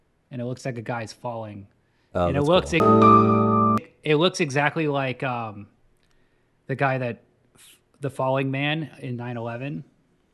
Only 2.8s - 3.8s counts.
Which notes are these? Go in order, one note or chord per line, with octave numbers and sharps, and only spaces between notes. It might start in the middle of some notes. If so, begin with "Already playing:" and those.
Already playing: A2 G3 D4 A4 D#6
D6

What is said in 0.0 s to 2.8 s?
and it looks like a guy's falling, Oh, and it looks cool.